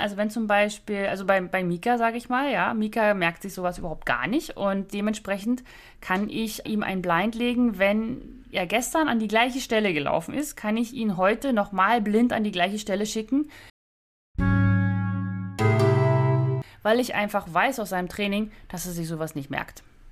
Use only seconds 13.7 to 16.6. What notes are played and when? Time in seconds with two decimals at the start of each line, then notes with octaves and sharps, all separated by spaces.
14.38 G#2 F#3 C#4
15.59 A2 C3 G3 G#4
15.79 E4 G4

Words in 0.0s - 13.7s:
Also wenn zum Beispiel, also bei, bei Mika sage ich mal, ja, Mika merkt sich sowas überhaupt gar nicht und dementsprechend kann ich ihm ein Blind legen, wenn er gestern an die gleiche Stelle gelaufen ist, kann ich ihn heute nochmal blind an die gleiche Stelle schicken,